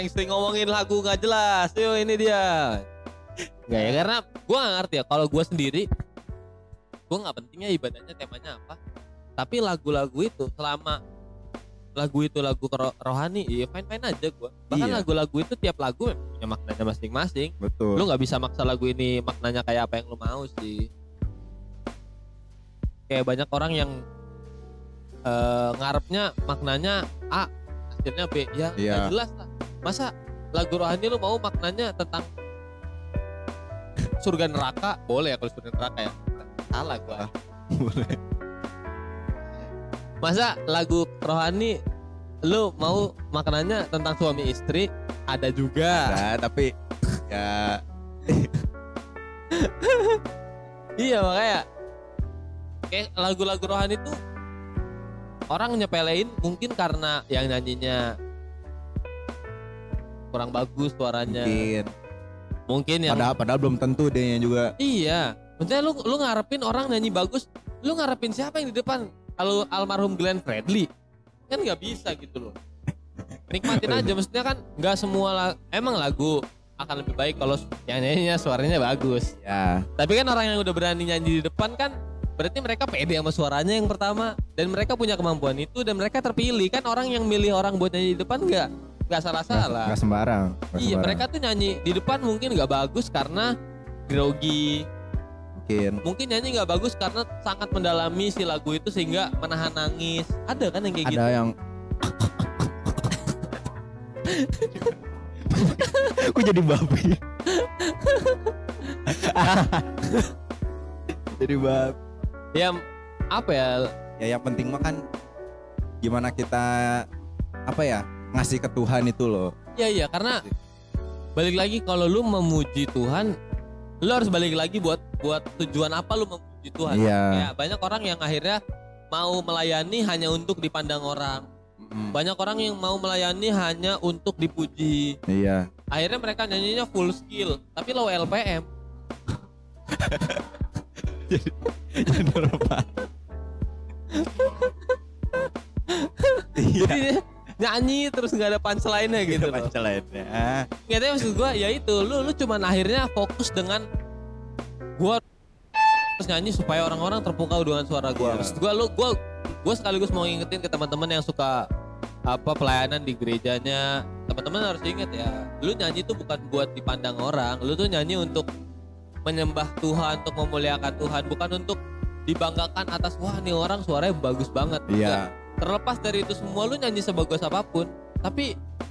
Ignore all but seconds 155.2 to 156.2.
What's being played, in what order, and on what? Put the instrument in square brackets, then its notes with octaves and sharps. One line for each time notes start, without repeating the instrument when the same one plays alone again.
[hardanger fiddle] A5